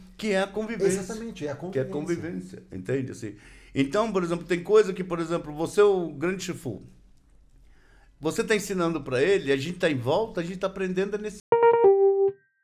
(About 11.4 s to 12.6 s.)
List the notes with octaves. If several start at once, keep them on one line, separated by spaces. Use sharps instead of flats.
A#4
A#4
A#4
G4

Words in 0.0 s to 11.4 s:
Que é a convivência. Exatamente, é a convivência. Que é a convivência, entende? Assim, então, por exemplo, tem coisa que, por exemplo, você é o grande chifu. Você está ensinando para ele, a gente está em volta, a gente está aprendendo nesse